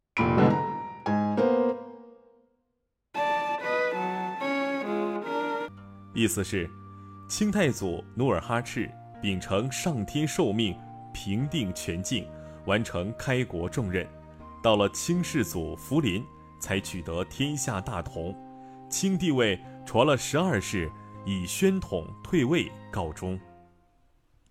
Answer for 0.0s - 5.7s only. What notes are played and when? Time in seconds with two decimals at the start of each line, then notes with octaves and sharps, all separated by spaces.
0.17 F1 A#2 B5 D7
0.36 G#2 B2 D3 E3 F#3 G3
0.50 A#5
1.06 G#2 G#5
1.37 A#3 B3 C5
3.15 D5 A5
3.62 B4 D#5
3.95 F#3 A5
4.39 C#4 C#5
4.86 G#3 F4
5.23 D4 A#4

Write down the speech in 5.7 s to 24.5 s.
意思是，清太祖努尔哈赤秉承上天受命，平定全境，完成开国重任。到了清世祖福临，才取得天下大同，清帝位传了十二世。以宣统退位告终。